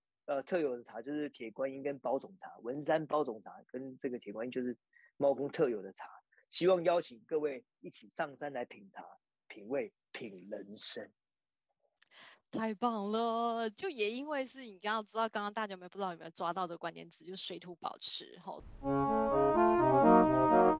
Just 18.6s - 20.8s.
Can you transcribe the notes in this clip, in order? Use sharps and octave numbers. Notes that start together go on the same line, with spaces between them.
C#3 C#4
A3
C#3 D#4
A3 F4
C3 D#4
C#4
F#3 A#3 D#4
C3
F#3 A#3
D#4